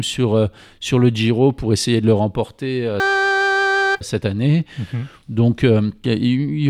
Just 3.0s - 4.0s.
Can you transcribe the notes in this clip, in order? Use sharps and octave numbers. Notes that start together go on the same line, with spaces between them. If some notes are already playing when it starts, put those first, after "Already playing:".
Already playing: G4